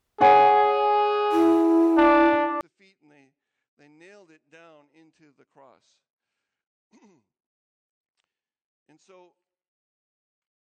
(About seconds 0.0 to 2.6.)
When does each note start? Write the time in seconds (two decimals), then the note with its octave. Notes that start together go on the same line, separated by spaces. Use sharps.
0.21 G#4 C#5 F#5 G#5
1.32 E4
1.97 D4